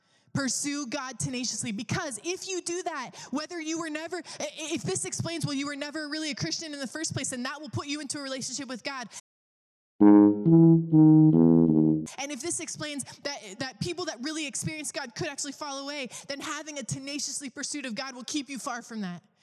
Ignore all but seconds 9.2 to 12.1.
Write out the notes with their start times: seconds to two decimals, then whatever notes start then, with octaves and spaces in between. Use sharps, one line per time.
10.01 G#2
10.46 E3
10.93 D#3
11.33 E2
11.68 D#2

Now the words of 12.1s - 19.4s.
And if this explains that, that people that really experience God could actually fall away, then having a tenaciously pursuit of God will keep you far from that.